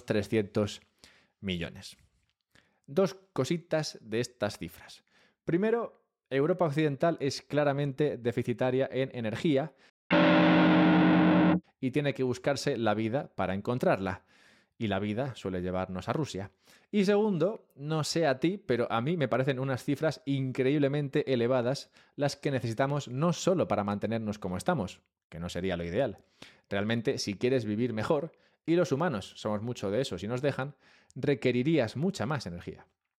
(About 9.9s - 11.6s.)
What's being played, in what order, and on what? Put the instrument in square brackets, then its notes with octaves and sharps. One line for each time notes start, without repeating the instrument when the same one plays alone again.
[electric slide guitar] F#2 F3 C4 D#4 D5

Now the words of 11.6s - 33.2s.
y tiene que buscarse la vida para encontrarla y la vida suele llevarnos a Rusia. Y segundo, no sé a ti, pero a mí me parecen unas cifras increíblemente elevadas las que necesitamos no solo para mantenernos como estamos, que no sería lo ideal. Realmente, si quieres vivir mejor, y los humanos somos mucho de eso si nos dejan, requerirías mucha más energía.